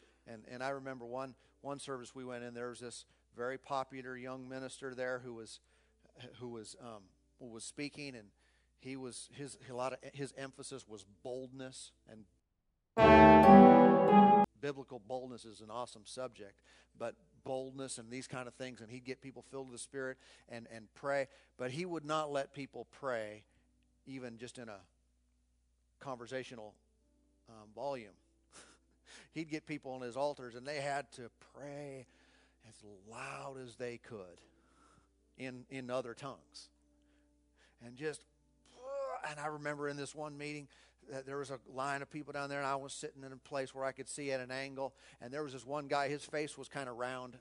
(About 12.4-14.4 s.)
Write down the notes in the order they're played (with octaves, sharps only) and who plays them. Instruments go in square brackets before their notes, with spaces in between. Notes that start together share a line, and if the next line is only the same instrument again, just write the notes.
[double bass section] D#2 [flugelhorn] A3 [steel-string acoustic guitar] G5
[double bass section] E3 G3 B3 [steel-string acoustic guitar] G4 [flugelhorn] C#5
[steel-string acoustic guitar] D2 [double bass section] G3 [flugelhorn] G#4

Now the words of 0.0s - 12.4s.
And and I remember one one service we went in. There was this very popular young minister there who was who was um, who was speaking, and he was his a lot of his emphasis was boldness and